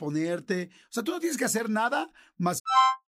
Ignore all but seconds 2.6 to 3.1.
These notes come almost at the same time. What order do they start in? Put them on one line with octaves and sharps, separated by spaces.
E6 G5 C6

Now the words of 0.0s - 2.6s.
ponerte. O sea, tú no tienes que hacer nada más